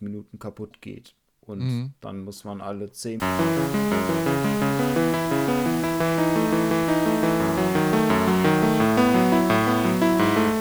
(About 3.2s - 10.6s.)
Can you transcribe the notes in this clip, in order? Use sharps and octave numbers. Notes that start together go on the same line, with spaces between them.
F#2
E3
C#3
G#3
F#2
E3
C#3
G#3
C#3
B3
E3
E4
C#3
B3
E3
E4
E3
D#4
A3
E3
E3
D#4
A3
E3
F#2
F#3
D#3
A3
F#2
F#3
D#3
A3
A2
B3
F#3
E4
A2
B3
F#3
E4
G#2
A3